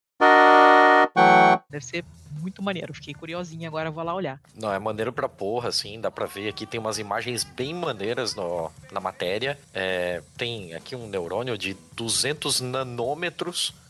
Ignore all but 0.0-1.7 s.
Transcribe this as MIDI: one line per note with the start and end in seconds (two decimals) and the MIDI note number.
0.21 1.04 62
0.21 1.04 66
0.21 1.04 70
0.21 1.04 74
0.21 1.04 75
1.17 1.54 52
1.17 1.54 54
1.17 1.54 57
1.17 1.54 78
1.17 1.54 79
1.17 1.54 85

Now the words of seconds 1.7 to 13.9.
Deve ser muito maneiro. Fiquei curiosinha agora, vou lá olhar. Não, é maneiro pra porra, assim, dá pra ver aqui, tem umas imagens bem maneiras no, na matéria. É, tem aqui um neurônio de 200 nanômetros.